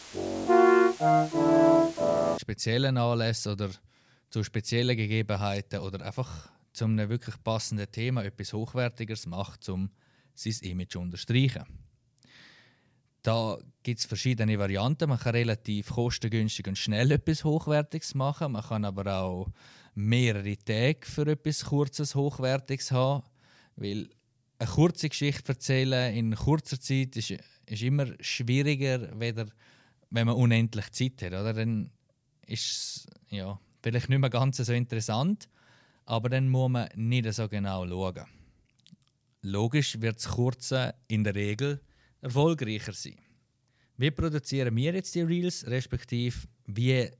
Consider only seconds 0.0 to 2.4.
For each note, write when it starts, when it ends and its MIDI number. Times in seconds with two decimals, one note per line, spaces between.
0.13 0.43 30
0.47 0.86 58
0.47 0.86 65
0.47 0.86 66
1.01 1.21 51
1.01 1.21 77
1.33 1.85 40
1.33 1.85 50
1.33 1.85 52
1.33 1.85 62
1.33 1.85 64
1.97 2.34 31
1.97 2.34 40
1.97 2.34 45
1.97 2.34 64
1.97 2.34 74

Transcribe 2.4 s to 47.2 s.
speziellen Anlässen oder zu speziellen Gegebenheiten oder einfach zu einem wirklich passenden Thema etwas Hochwertigeres macht, um sein Image zu unterstreichen. Da gibt es verschiedene Varianten. Man kann relativ kostengünstig und schnell etwas Hochwertiges machen. Man kann aber auch mehrere Tage für etwas Kurzes, Hochwertiges haben. Weil eine kurze Geschichte erzählen in kurzer Zeit ist, ist immer schwieriger, weder wenn man unendlich Zeit hat. Oder? Dann ist es ja, vielleicht nicht mehr ganz so interessant, aber dann muss man nicht so genau schauen. Logisch wird das Kurze in der Regel erfolgreicher sein. Wie produzieren wir jetzt die Reels, respektive wie